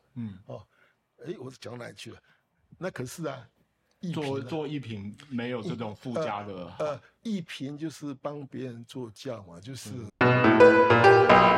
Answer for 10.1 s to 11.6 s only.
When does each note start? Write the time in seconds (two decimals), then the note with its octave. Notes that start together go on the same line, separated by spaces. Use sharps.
10.21 B2
10.44 A2
10.60 B4
10.90 A#2
11.04 G4
11.29 B1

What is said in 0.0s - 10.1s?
嗯，哦，哎，我讲哪里去了？那可是啊，做做艺评没有这种附加的。呃，艺评就是帮别人做教嘛，就是